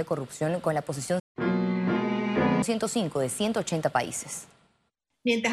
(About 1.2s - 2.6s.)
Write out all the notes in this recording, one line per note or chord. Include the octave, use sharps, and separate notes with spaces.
B2 F#3 A#3 F4
B2 G#3 A#3 F4
F2 D3 F3 B3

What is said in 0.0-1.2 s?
de corrupción con la posición